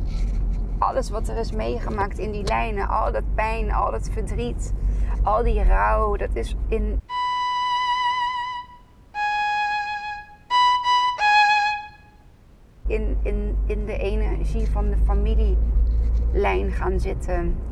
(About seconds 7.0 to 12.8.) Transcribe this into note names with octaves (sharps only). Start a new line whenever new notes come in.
B5
G#5
B5
B5
G#5